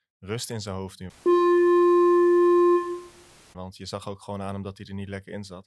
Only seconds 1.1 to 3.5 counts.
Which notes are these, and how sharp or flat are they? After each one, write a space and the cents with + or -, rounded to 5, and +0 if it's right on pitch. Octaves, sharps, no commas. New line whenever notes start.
F4 +5